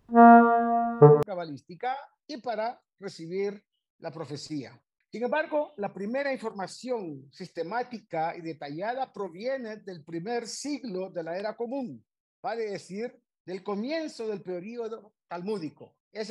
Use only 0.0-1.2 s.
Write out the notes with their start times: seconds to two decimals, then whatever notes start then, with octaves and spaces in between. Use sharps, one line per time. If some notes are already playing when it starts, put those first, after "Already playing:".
0.12 A#3
1.01 D3